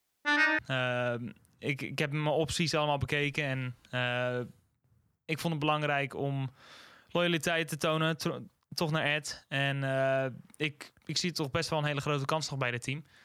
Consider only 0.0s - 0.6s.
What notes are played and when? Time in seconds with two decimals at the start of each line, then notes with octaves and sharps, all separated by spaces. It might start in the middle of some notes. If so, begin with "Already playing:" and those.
0.26 D4
0.37 D#4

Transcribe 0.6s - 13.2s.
Ehm, ik, ik heb mijn opties allemaal bekeken en eh, ik vond het belangrijk om loyaliteit te tonen, toch naar Ed. En eh, ik, ik zie toch best wel een hele grote kans nog bij dit team.